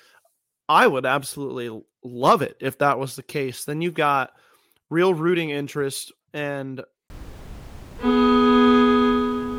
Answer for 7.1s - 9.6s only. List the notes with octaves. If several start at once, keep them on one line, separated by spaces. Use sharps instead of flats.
B3 G#4